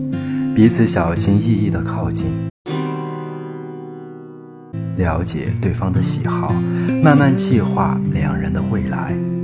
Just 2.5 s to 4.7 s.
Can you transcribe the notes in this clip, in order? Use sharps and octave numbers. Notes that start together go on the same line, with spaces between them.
B2 D#3 G3 C4